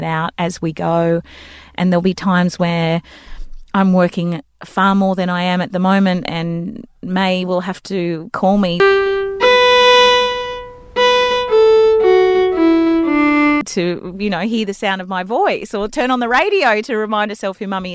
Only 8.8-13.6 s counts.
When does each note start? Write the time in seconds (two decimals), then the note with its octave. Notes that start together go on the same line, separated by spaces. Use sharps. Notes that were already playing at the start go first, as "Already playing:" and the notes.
Already playing: G4
9.41 B4
10.98 B4
11.50 A4
12.02 F#4
12.54 E4
13.06 D4